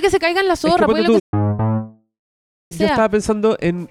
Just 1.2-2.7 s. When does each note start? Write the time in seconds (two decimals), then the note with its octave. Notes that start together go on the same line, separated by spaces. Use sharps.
1.33 G#2
1.59 A2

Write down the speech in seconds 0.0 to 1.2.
que se caiga en la es que zorra, ponte puede lo